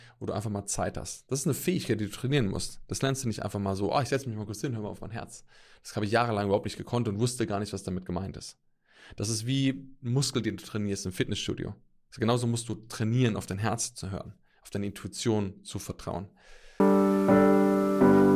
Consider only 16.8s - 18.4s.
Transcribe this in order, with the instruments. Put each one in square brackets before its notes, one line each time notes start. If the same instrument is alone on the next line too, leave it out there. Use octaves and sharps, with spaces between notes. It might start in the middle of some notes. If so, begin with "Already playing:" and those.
Already playing: [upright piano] G3 D4 A4
G3 D4 A4
G2 D3 G3 B3